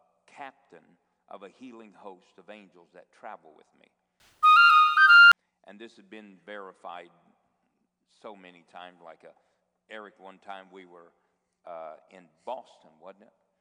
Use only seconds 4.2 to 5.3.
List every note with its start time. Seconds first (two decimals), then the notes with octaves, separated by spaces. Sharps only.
4.43 D#6
4.56 F6
4.70 D#6
4.97 G6
5.08 F6